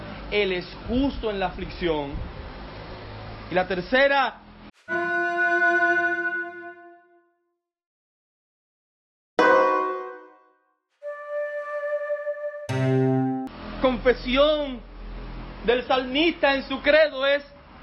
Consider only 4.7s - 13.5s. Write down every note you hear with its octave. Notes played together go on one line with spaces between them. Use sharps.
F4 F#6
D#4 F#4 B4 C5
D5
C3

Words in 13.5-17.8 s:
confesión del salmista en su credo es